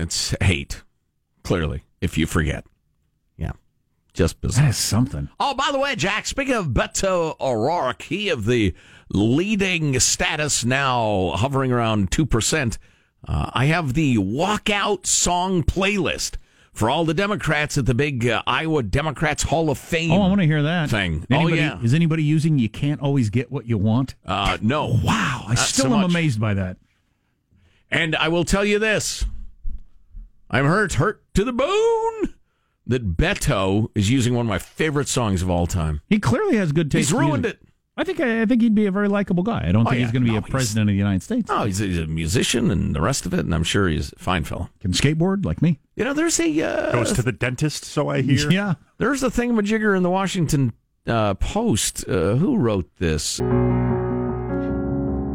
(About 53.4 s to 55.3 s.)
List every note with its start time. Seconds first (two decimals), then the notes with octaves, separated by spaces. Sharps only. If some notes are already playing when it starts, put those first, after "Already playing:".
Already playing: B1 B2 F#3 G#4
53.51 B1
53.70 F#3
53.90 B1
54.10 B2
54.29 B1
54.49 F#3 C#4
54.68 C#2
54.89 C#3
55.08 C#2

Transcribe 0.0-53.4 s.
It's hate. Clearly, if you forget. Yeah. Just bizarre. That's something. Oh, by the way, Jack, speaking of Beto O'Rourke, he of the leading status now hovering around 2%. Uh, I have the walkout song playlist for all the Democrats at the big uh, Iowa Democrats Hall of Fame. Oh, I want to hear that Thing. Anybody, Oh, yeah. Is anybody using "You Can't Always Get What You Want"? Uh, no. Wow, I Not still so am much. amazed by that. And I will tell you this I'm hurt, hurt to the bone that Beto is using one of my favorite songs of all time. He clearly has good taste. He's ruined music. it. I think I think he'd be a very likable guy. I don't Oh, think yeah. he's going to be No, a president of the United States. Oh, he's a, he's a musician and the rest of it, and I'm sure he's a fine fellow. Can skateboard like me. You know, there's a uh, Goes to the dentist, so I hear. Yeah. there's a thingamajigger in the Washington uh, Post. Uh, who wrote this?